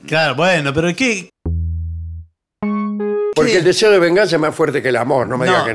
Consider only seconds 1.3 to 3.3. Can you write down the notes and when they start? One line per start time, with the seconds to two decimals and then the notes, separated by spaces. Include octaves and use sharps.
1.46 E2
2.63 G#3 C#6
2.99 G#4